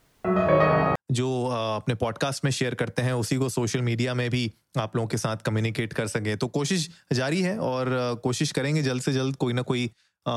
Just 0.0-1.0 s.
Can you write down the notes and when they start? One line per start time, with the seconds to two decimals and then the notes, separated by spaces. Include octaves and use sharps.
0.24 F#3 E5
0.36 D#5
0.45 D#3 C#5
0.60 D#5
0.66 C2